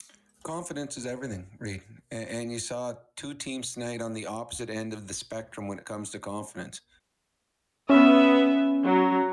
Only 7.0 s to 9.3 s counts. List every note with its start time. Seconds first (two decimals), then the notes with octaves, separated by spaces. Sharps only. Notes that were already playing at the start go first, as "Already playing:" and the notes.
7.90 B3 C#4 E5
8.84 F#3